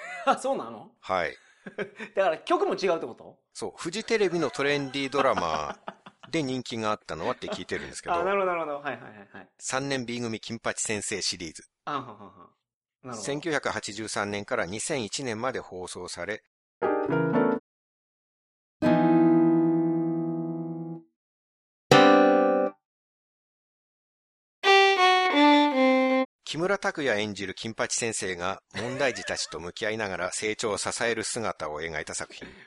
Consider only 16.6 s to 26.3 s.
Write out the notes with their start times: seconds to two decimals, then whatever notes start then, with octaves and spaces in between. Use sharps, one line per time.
16.82 D4 D#4 G4 G#4 A#4
17.08 C#3 E3 A#4
17.33 A3 B3 C#4 D4 A4 A#4
18.82 E3 F3 B3 D#4
21.91 G3 B3 C4 D4
24.65 G4
25.00 F#4
25.34 D4
25.75 C4